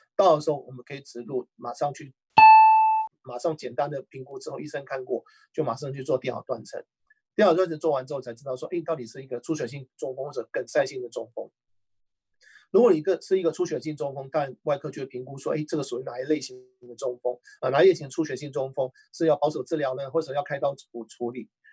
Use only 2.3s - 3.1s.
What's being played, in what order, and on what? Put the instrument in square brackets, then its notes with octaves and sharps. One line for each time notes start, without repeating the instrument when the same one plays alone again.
[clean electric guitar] A5